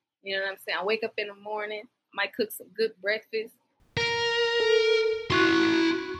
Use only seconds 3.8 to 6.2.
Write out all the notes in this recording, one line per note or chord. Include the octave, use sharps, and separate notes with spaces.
A#4
A4
E4 F#4 C6 C#6 F#6